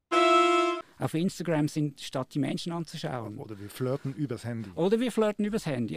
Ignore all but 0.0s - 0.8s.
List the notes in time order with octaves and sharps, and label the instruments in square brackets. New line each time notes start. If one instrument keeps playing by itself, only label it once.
[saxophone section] E4 F4 [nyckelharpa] E5